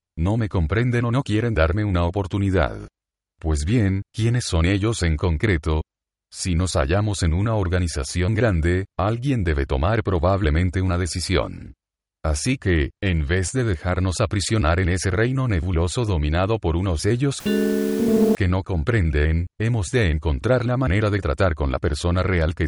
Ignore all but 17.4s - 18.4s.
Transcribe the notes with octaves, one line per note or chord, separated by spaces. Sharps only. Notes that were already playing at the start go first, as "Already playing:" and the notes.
G#3 C#4 F#4 A4
A#3
A3
G#3